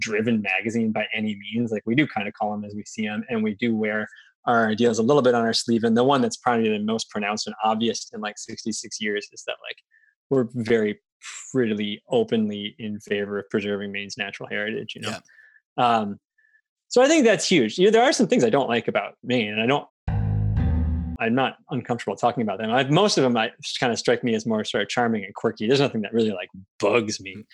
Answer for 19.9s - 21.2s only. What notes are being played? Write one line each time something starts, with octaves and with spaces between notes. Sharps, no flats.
G#1
A#1 D#2 F#3 B3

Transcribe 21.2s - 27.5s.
I'm not uncomfortable talking about them. I've, most of them I kind of strike me as more sort of charming and quirky. There's nothing that really like bugs me.